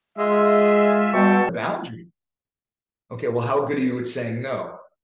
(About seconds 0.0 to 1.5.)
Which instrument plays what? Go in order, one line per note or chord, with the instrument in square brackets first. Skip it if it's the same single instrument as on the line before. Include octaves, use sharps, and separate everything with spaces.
[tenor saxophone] G#3 [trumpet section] F4 E5
[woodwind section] B2 G3 [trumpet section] G5 A5 C#6